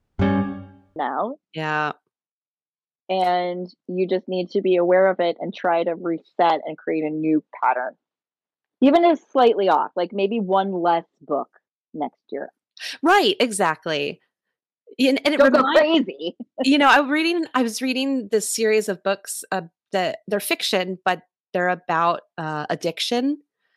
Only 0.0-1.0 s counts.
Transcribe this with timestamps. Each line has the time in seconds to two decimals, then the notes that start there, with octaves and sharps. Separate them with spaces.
0.19 G2 G3 C#4